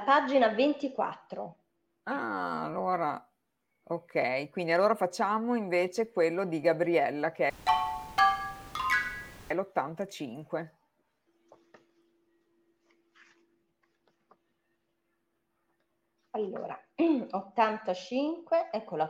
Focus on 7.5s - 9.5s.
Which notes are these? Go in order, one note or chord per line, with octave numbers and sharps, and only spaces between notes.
F#5 A5 C#6
G5 D6 G#6
C6 D#6
F#6 G#6 B6 C#7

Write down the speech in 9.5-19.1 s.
è l'85. Allora, 85, eccola